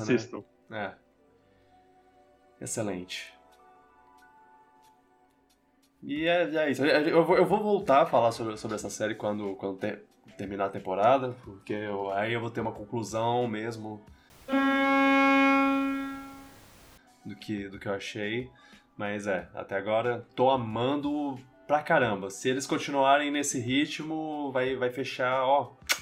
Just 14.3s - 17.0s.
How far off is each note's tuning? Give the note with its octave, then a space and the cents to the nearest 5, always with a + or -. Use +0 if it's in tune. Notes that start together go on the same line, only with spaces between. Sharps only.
C#4 -25